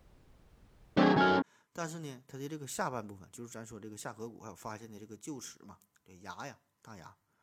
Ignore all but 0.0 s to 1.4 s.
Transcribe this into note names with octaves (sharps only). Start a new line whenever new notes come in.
D#3 F#3 A3 C4 D4 G4 G#4
C#4 F#4 G#5 F6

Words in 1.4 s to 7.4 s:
但是呢，它的这个下半部分，就是咱说这个下颌骨，还有发现的这个臼齿嘛，这牙呀，大牙，